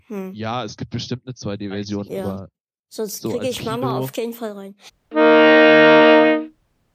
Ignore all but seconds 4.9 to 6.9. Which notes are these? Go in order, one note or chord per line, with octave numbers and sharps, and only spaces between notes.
A#3 D#4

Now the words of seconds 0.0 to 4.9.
Hm. Die, ja, es gibt bestimmt eine 2D-Version, Ja. aber Sonst So, kriege ich Mama Kino- auf keinen Fall rein.